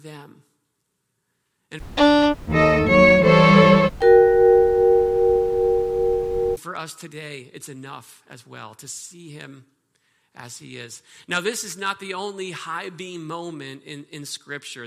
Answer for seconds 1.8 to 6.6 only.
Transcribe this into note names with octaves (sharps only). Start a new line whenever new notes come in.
D4
D#2 D#3 A4 D#5
D#2 F#3 C#5
E3 G3 A4 C5 C#5
F#4 A#4 G5